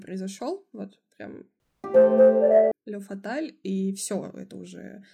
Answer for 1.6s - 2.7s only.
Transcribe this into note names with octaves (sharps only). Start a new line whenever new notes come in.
G4
A3 A4 C5
C5
D5
E5